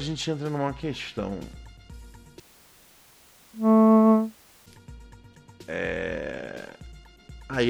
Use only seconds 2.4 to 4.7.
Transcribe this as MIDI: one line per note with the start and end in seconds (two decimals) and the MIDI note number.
3.56 4.23 57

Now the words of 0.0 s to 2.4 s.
gente entra numa questão.